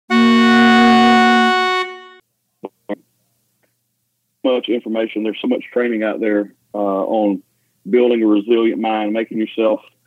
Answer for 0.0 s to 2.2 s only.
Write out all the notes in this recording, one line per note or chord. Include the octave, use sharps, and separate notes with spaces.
A#3 F#4 F#5